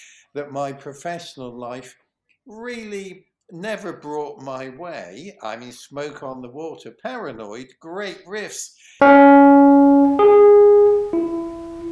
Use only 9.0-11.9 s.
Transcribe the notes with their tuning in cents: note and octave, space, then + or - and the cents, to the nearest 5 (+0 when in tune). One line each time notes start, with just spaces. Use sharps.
C#4 +20
G#4 -15
E4 +25